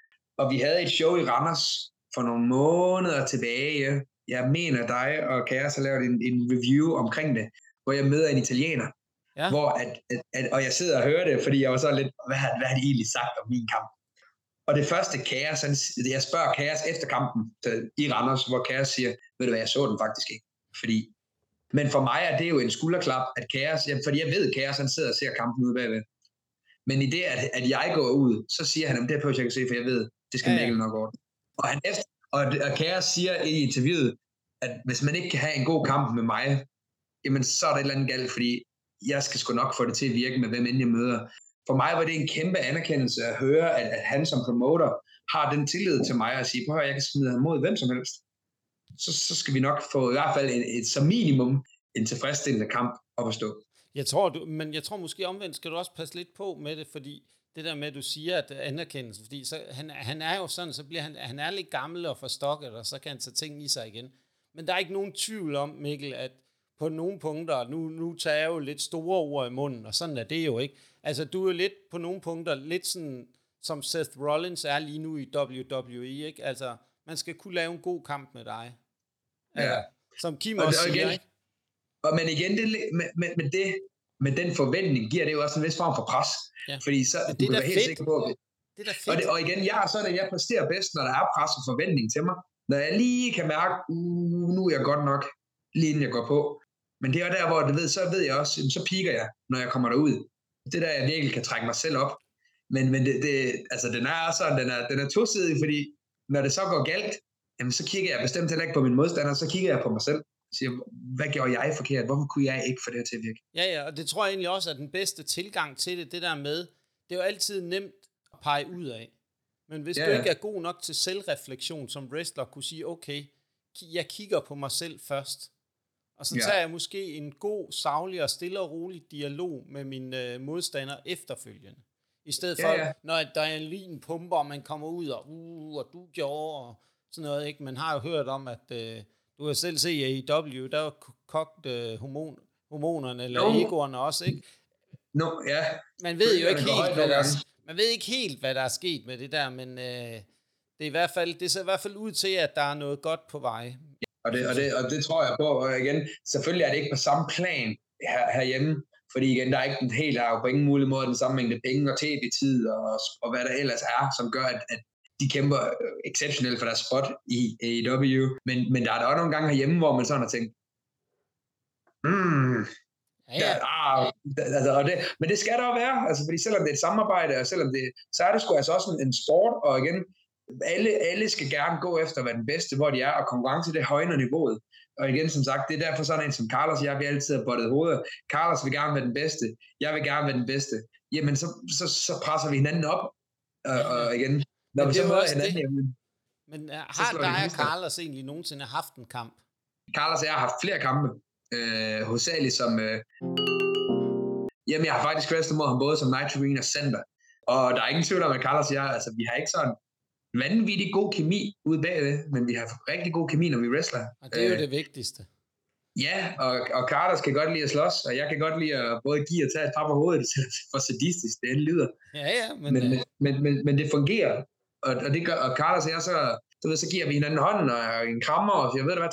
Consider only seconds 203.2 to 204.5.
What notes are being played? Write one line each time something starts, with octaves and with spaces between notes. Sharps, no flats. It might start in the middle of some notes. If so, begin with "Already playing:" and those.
Already playing: C3 F3 C4
G#4
G4
G4
G#4
C3 G3 A#3 F4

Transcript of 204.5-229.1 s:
jamen jeg har faktisk wrestlet mod ham både som Night Arena og Center. Og der er ingen tvivl om, at Carlos og jeg, altså vi har ikke sådan vanvittig god kemi ude bagved, men vi har rigtig god kemi, når vi wrestler. Og det er jo øh, det vigtigste. Ja, og, og Carlos kan godt lide at slås, og jeg kan godt lide at både give og tage et par på hovedet, for sadistisk det lyder. Ja, ja, men, men, men, men, men, men det fungerer, og, og, det gør, og Carlos og jeg, så, du ved, så giver vi hinanden hånden og en krammer, og jeg ved da hvad,